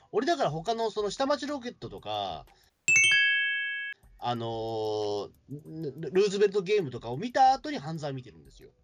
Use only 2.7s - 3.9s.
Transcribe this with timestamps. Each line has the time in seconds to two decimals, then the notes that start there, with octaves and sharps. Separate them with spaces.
2.88 E7
2.96 C#7
3.04 G7
3.12 G#6